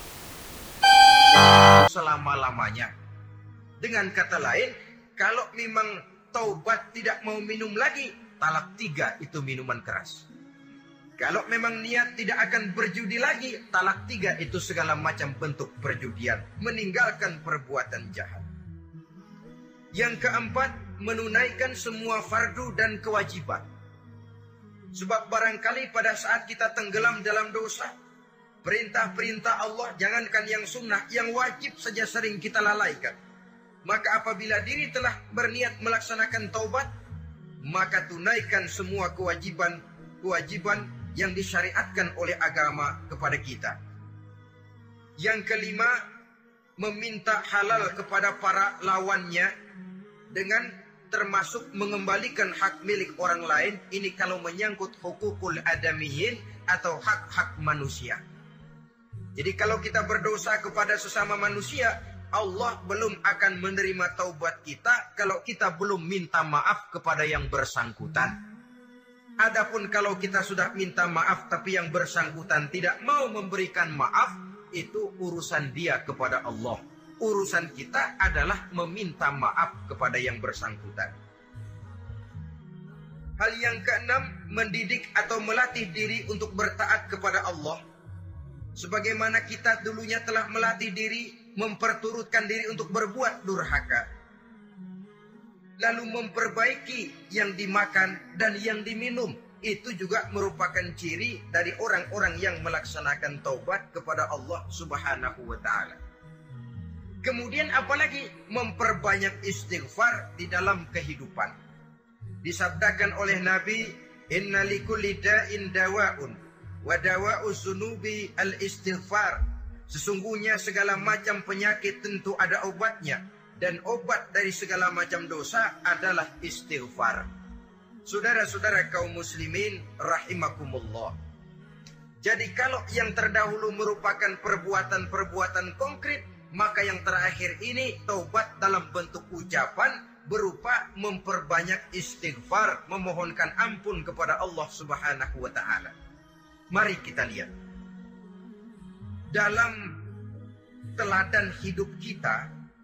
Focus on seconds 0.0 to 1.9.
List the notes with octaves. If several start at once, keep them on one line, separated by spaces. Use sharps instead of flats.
G5 G#5 G6
G2 D3 G3 B6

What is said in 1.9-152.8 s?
selama-lamanya. Dengan kata lain, kalau memang taubat tidak mau minum lagi, talak tiga itu minuman keras. Kalau memang niat tidak akan berjudi lagi, talak tiga itu segala macam bentuk perjudian. Meninggalkan perbuatan jahat. Yang keempat, menunaikan semua fardu dan kewajiban. Sebab barangkali pada saat kita tenggelam dalam dosa, perintah-perintah Allah jangankan yang sunnah, yang wajib saja sering kita lalaikan. Maka apabila diri telah berniat melaksanakan taubat, maka tunaikan semua kewajiban-kewajiban yang disyariatkan oleh agama kepada kita. Yang kelima, meminta halal kepada para lawannya dengan termasuk mengembalikan hak milik orang lain ini kalau menyangkut hukukul adamiyin atau hak-hak manusia. Jadi kalau kita berdosa kepada sesama manusia, Allah belum akan menerima taubat kita kalau kita belum minta maaf kepada yang bersangkutan. Adapun kalau kita sudah minta maaf tapi yang bersangkutan tidak mau memberikan maaf, itu urusan dia kepada Allah. Urusan kita adalah meminta maaf kepada yang bersangkutan. Hal yang keenam, mendidik atau melatih diri untuk bertaat kepada Allah. Sebagaimana kita dulunya telah melatih diri, memperturutkan diri untuk berbuat durhaka. Lalu memperbaiki yang dimakan dan yang diminum. Itu juga merupakan ciri dari orang-orang yang melaksanakan taubat kepada Allah subhanahu wa ta'ala. Kemudian apalagi memperbanyak istighfar di dalam kehidupan. Disabdakan oleh Nabi, "Inna likulli da'in dawa'un wa dawa'u zunubi al-istighfar." Sesungguhnya segala macam penyakit tentu ada obatnya dan obat dari segala macam dosa adalah istighfar. Saudara-saudara kaum muslimin rahimakumullah. Jadi kalau yang terdahulu merupakan perbuatan-perbuatan konkret, maka yang terakhir ini taubat dalam bentuk ucapan berupa memperbanyak istighfar, memohonkan ampun kepada Allah Subhanahu wa taala. Mari kita lihat. Dalam teladan hidup kita,